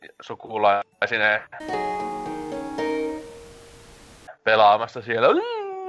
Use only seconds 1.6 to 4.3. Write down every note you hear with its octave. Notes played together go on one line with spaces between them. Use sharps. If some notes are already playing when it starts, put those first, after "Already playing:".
Already playing: D#4
F#4
F#3 G#4
D#2
D#3
C#4
D#4 A#4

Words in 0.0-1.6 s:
sukulaisine